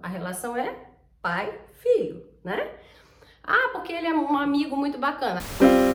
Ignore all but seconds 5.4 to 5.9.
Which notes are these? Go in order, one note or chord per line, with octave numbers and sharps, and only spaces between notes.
G3 C4 F4